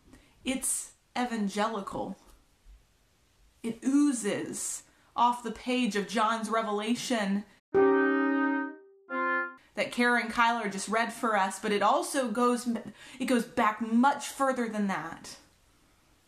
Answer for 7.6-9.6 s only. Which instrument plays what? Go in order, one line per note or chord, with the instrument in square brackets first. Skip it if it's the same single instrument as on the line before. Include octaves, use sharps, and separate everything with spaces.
[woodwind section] C#4 D#4 [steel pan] G4
[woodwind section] C4 F4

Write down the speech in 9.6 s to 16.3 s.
that Karen Kyler just read for us, but it also goes it goes back much further than that.